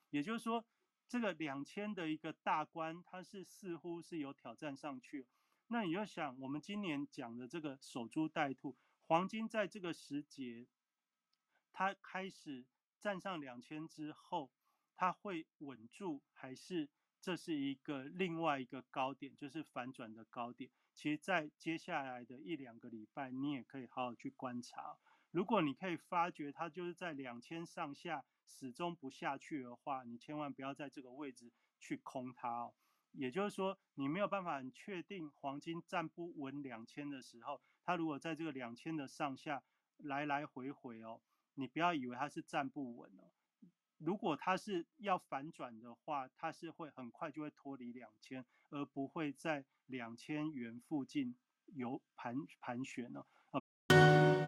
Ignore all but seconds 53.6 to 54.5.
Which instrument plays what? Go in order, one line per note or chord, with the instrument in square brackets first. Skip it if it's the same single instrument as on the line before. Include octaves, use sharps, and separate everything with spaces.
[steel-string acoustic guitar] D#3 B3 D4 [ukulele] F#4